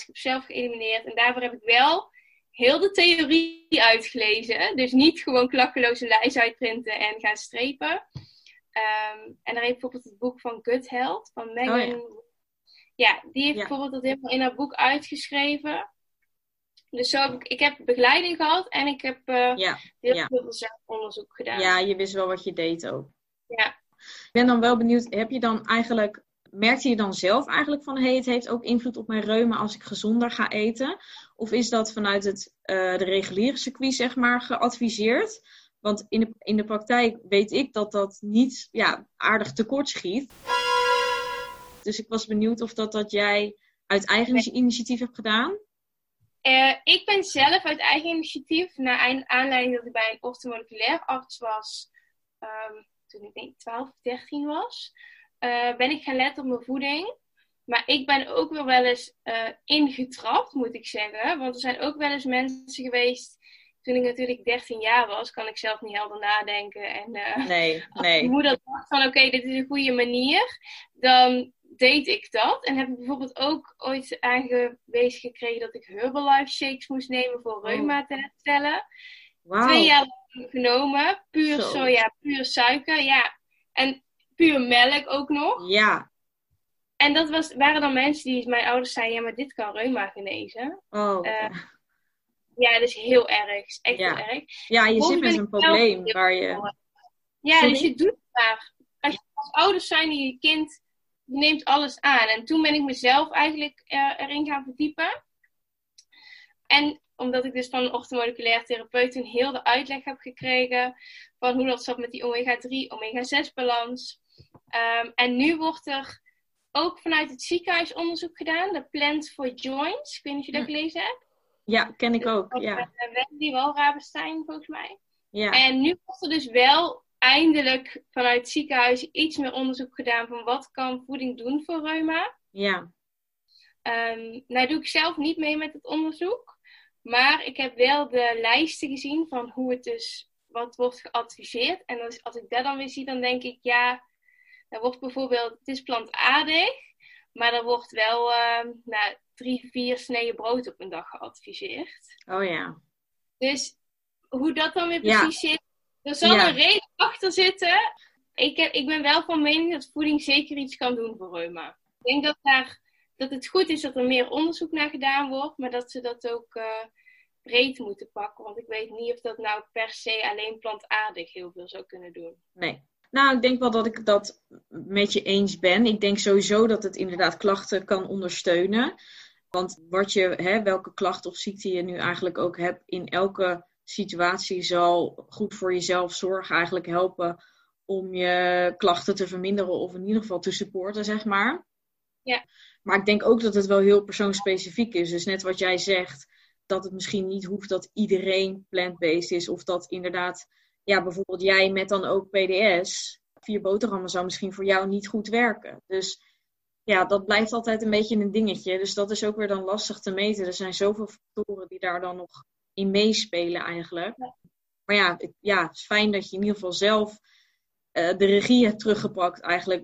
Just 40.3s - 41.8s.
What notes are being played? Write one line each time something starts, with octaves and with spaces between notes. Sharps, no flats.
B4 C#5 B5 C6 F6 G#6